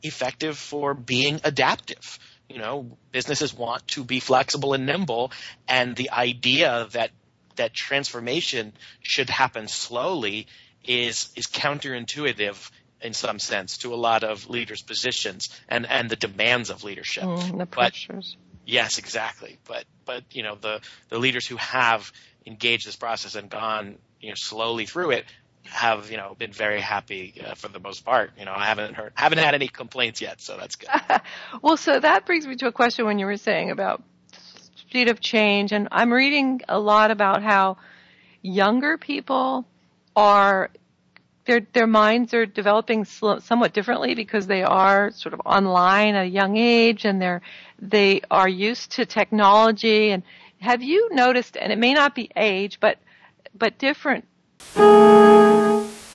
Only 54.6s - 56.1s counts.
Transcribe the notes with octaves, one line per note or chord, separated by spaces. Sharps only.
A3 G#4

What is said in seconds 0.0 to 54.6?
effective for being adaptive. You know, businesses want to be flexible and nimble, and the idea that that transformation should happen slowly is is counterintuitive in some sense to a lot of leaders' positions and and the demands of leadership. Mm, the But pressures. Yes, exactly. But but you know the the leaders who have engaged this process and gone you know slowly through it have you know been very happy uh, for the most part. You know I haven't heard haven't had any complaints yet, so that's good. Well, so that brings me to a question when you were saying about speed of change, and I'm reading a lot about how younger people are their their minds are developing somewhat differently because they are sort of online at a young age and they're they are used to technology. And have you noticed and it may not be age but but different